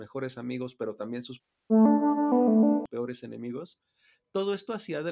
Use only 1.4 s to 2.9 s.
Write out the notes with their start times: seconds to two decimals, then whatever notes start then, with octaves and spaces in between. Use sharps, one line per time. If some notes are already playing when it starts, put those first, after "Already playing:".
1.70 A3
1.85 D4
2.01 D4
2.16 D4
2.32 B3
2.48 A3
2.63 D4